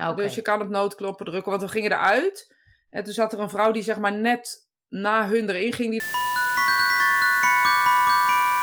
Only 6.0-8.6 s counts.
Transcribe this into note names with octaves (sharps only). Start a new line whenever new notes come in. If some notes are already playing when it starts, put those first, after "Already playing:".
Already playing: A6
B5
F#6
C#6 B6
G6
F#6 G6
B6
C#6 A6
F#6
B5 C#7
D6 G6
B5
D6 G6
B5 D7